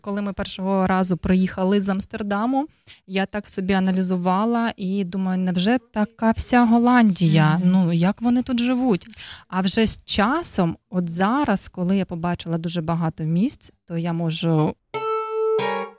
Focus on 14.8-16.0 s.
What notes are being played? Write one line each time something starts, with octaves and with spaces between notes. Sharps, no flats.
A4
G3 A#4 C#5 G#5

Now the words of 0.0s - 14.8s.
коли ми першого разу приїхали з Амстердаму, я так собі аналізувала і думаю, невже така вся Голландія? Mm-hmm. Ну як вони тут живуть? А вже з часом, от зараз, коли я побачила дуже багато місць, то я можу